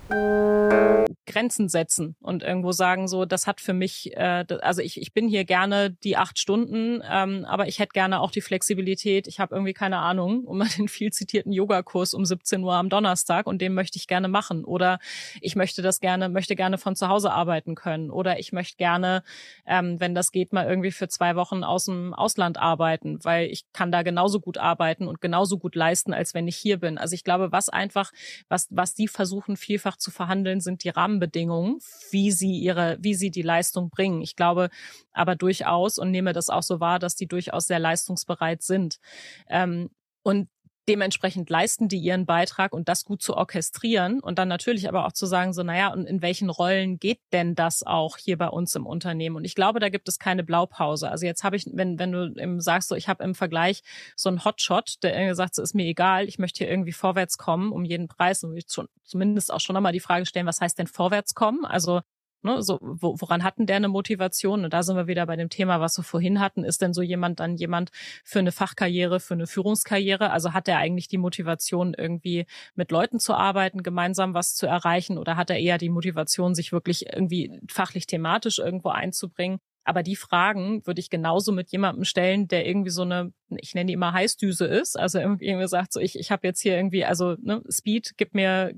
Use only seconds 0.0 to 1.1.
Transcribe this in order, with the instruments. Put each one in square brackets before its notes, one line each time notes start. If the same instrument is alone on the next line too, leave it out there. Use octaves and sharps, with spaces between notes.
[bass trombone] G#3 [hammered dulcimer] G5
[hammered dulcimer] A2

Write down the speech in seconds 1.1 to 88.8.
Grenzen setzen und irgendwo sagen, so, das hat für mich, äh, also ich, ich bin hier gerne die acht Stunden, ähm, aber ich hätte gerne auch die Flexibilität. Ich habe irgendwie keine Ahnung, um den viel zitierten Yogakurs um 17 Uhr am Donnerstag und den möchte ich gerne machen. Oder ich möchte das gerne, möchte gerne von zu Hause arbeiten können. Oder ich möchte gerne, ähm, wenn das geht, mal irgendwie für zwei Wochen aus dem Ausland arbeiten, weil ich kann da genauso gut arbeiten und genauso gut leisten, als wenn ich hier bin. Also ich glaube, was einfach, was, was die versuchen vielfach zu verhandeln, sind die Rahmenbedingungen, wie sie ihre, wie sie die Leistung bringen. Ich glaube aber durchaus und nehme das auch so wahr, dass die durchaus sehr leistungsbereit sind. Ähm, und dementsprechend leisten die ihren Beitrag und das gut zu orchestrieren und dann natürlich aber auch zu sagen, so, naja, und in welchen Rollen geht denn das auch hier bei uns im Unternehmen? Und ich glaube, da gibt es keine Blaupause. Also jetzt habe ich, wenn, wenn du im, sagst, so, ich habe im Vergleich so einen Hotshot, der irgendwie sagt, so ist mir egal, ich möchte hier irgendwie vorwärts kommen um jeden Preis und ich zumindest auch schon nochmal die Frage stellen, was heißt denn vorwärts kommen? Also Ne, so, wo, woran hatten der eine Motivation? Und da sind wir wieder bei dem Thema, was wir vorhin hatten. Ist denn so jemand dann jemand für eine Fachkarriere, für eine Führungskarriere? Also hat er eigentlich die Motivation, irgendwie mit Leuten zu arbeiten, gemeinsam was zu erreichen? Oder hat er eher die Motivation, sich wirklich irgendwie fachlich thematisch irgendwo einzubringen? Aber die Fragen würde ich genauso mit jemandem stellen, der irgendwie so eine, ich nenne die immer Heißdüse ist. Also irgendwie sagt so, ich, ich habe jetzt hier irgendwie, also ne, Speed, gib mir,